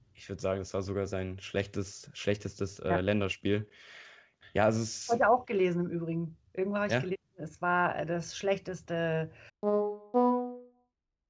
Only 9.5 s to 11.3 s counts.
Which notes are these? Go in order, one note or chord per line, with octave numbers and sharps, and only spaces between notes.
G#3
B3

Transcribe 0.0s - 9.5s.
Ich würde sagen, es war sogar sein schlechtes, schlechtestes äh, ja. Länderspiel. Ja, also es Heute auch gelesen im Übrigen. Irgendwo habe ich ja? gelesen, es war das schlechteste